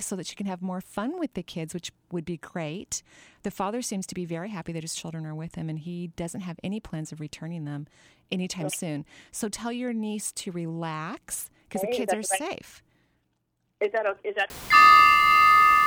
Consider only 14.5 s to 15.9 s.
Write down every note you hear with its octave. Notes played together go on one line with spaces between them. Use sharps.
D6 D#6 A6 C7